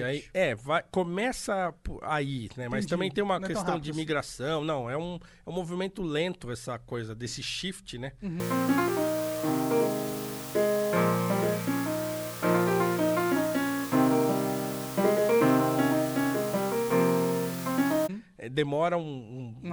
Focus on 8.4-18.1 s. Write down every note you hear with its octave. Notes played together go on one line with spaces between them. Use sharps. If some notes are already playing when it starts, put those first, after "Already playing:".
Already playing: A#2 F3
C4
C#4
F4
G4
D#4
C3 D#3
A#3
G#3
G#3
A#2 F3
G3
G#3
C#4
D#4
A#2 F3 D#4
F4
G4
F4
D#4
F4
C#4
D#4
C#4
C3 D#3 C4
A#3
G3
G3
G#3
G#3
A#3
C3 D#3 C4
C4
C#4
D#4
C#4
G#3
G3
A#3
C3 F3 A#3
C4
C#4
D#4